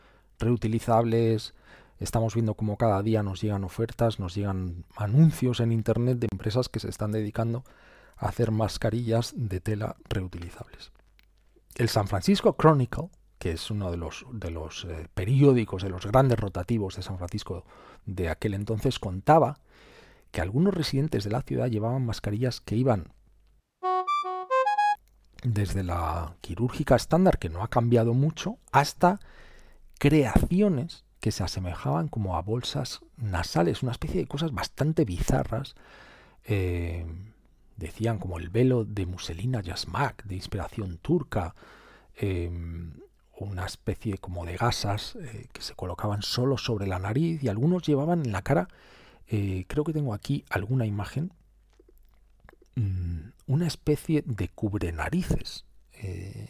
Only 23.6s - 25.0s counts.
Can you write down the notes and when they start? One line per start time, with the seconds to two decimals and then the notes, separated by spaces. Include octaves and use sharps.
23.83 F#4
24.08 D6
24.24 F#4
24.50 C5
24.66 G#5
24.78 G#5